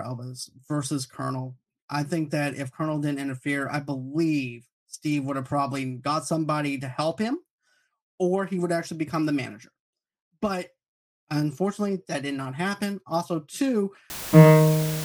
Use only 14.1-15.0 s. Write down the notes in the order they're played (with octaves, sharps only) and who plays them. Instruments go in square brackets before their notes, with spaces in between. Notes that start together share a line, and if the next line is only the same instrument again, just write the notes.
[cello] D#3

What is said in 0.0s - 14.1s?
Elvis versus Colonel. I think that if Colonel didn't interfere, I believe Steve would have probably got somebody to help him, or he would actually become the manager. But unfortunately, that did not happen. Also, too,